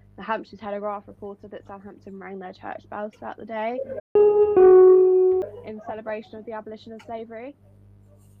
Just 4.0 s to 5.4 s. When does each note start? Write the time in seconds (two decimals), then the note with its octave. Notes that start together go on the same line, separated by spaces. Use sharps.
4.15 G#4
4.57 F#4